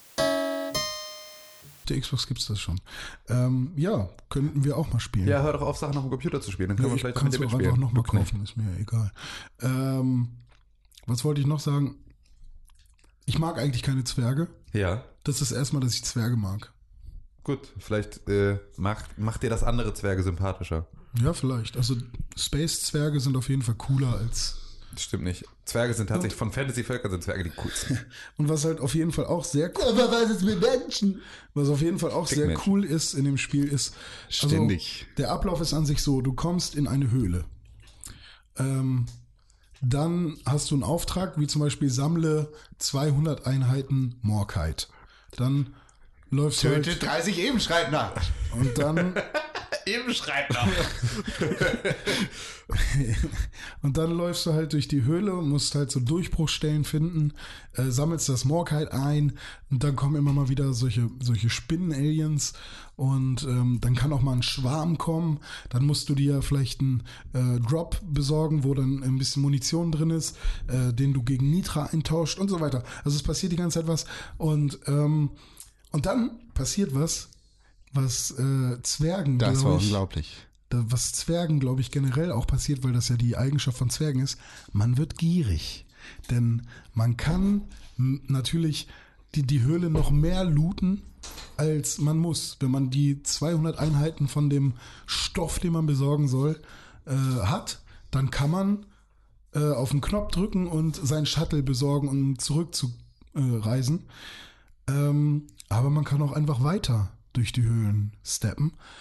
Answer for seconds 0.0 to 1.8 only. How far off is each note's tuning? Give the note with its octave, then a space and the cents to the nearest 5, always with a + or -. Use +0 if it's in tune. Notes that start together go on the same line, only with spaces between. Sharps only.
C#4 +15 E4 -30
D#5 -20 C6 +0